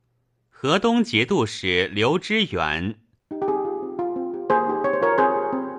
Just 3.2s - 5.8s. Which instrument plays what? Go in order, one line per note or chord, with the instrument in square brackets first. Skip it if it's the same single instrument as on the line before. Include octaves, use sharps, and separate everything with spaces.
[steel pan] D#4 G4
G4
C4 G#4
F4
C4
F4
C4
G4
A#3 G#4 C5
D#4 G4
C4 C#5
C5
F4 A#4 C#5
C4 G#4 C5
G4
C4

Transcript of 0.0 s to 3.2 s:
河东节度使刘知远。